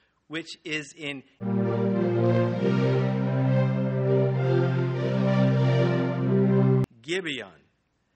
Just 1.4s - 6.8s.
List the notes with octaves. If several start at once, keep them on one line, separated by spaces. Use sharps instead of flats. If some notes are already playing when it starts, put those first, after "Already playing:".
Already playing: A#2 G3
A#4 D5
A#2 F3 C5
C5
C3 G3 A#4
C3 G3
C5
C3 G3
A#4 D5
C3 F3 C5 F5
C3 G3 A#4 D5
A#4 D5
C3 F3 A#4 D5
C3 G3
C5